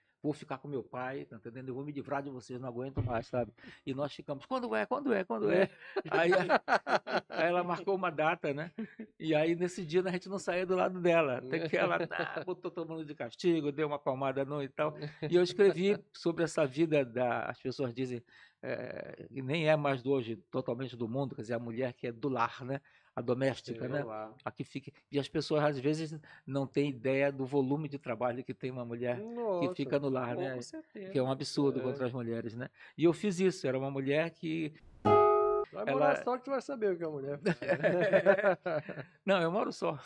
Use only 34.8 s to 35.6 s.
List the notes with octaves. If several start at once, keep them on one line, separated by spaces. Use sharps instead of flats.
F#4 G#4 E5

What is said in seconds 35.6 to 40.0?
Vai ela- morar só que tu vai saber o que a mulher. Não, eu moro só.